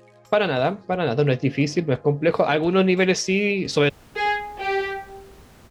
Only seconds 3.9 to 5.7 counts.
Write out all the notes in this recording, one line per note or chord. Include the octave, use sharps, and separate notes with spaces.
G#4
G4